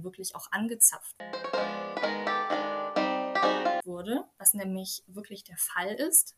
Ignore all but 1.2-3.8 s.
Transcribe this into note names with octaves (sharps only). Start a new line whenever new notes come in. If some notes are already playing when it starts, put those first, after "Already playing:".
Already playing: F3 G#3
C5
C#5
A#4 C5
F3 G#3 B3 D4
B4
D#3 G#3 B3 A#4
G4 A4
D#3 G#3 B3 D4
G3 C4 D#4
G4
G3 C4 D#4 F#4 G#4
F4